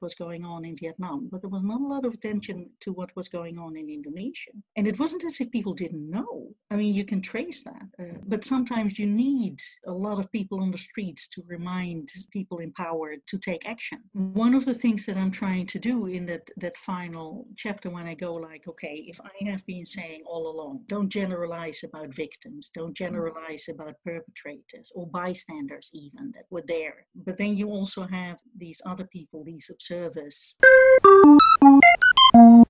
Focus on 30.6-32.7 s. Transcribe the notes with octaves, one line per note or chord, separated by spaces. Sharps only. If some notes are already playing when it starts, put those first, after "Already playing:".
C5
G4
D4
E6
C#4
F5
F#6
C6
A#3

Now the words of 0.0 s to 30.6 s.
was going on in Vietnam, but there was not a lot of attention to what was going on in Indonesia. And it wasn't as if people didn't know. I mean, you can trace that, uh, but sometimes you need a lot of people on the streets to remind people in power to take action. One of the things that I'm trying to do in that, that final chapter when I go like, okay, if I have been saying all along, don't generalize about victims, don't generalize about perpetrators or bystanders even that were there. But then you also have these other people, these observers.